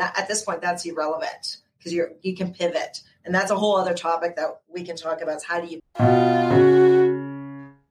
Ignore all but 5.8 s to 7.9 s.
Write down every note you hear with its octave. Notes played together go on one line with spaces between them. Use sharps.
B2 F4
C#3 F#4